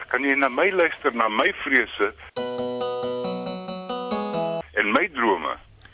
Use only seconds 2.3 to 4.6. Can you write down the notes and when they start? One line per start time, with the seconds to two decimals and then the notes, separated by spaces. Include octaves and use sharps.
2.37 B2 B4
2.58 B2
2.81 B3
3.03 B2
3.24 F#3
3.46 F#3
3.68 F#3
3.89 B3
4.11 G#3 C#5
4.34 E3